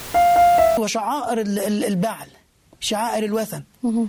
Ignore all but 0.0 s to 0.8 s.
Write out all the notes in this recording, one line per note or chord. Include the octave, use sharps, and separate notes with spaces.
F5
F5
E5